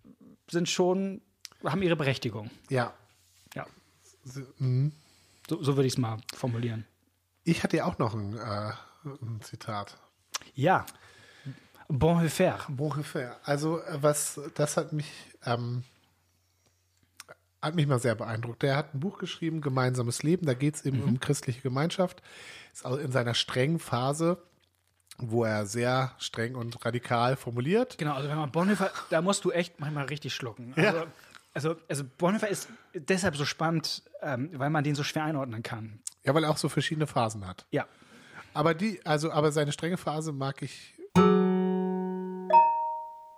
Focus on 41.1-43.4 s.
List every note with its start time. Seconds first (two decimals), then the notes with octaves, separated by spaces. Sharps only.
41.16 F#3 G#4 A#4 A5
42.50 D#5 A#5